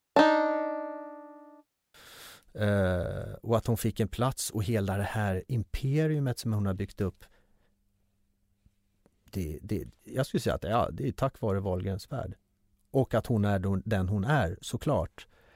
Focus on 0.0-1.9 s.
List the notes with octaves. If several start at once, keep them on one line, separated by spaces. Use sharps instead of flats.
D4 D#4